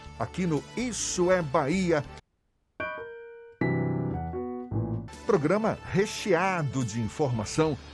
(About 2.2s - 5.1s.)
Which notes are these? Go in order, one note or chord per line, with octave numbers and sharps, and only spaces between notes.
D#5 B5 C#6 F#6 G6 D7
A#4
G2 C3 E3 F#3 B6
E2 F#5
B3 F#4
A1 A#2 E3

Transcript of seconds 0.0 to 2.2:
aqui no Isso é Bahia,